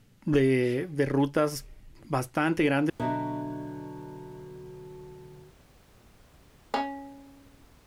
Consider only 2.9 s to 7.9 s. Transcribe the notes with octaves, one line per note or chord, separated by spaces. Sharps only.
B2 D3 F#3 D4 D#5 E5
C#4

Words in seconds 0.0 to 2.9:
de, de rutas bastante grande,